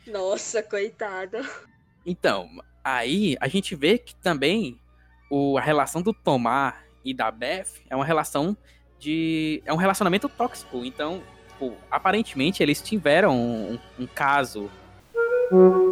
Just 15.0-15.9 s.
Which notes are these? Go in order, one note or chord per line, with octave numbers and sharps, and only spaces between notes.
A#4
B4
F#3
F#4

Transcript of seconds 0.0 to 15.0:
Nossa, coitada. Então, Aí a gente vê que também o, a relação do Tomar e da Beth é uma relação de. é um relacionamento tóxico. Então, tipo, aparentemente eles tiveram um, um, caso